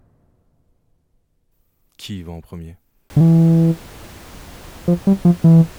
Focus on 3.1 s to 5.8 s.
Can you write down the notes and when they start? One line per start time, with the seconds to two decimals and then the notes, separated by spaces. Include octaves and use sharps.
3.16 D3
3.21 E3
4.88 F3
5.07 G3
5.25 F3
5.44 E3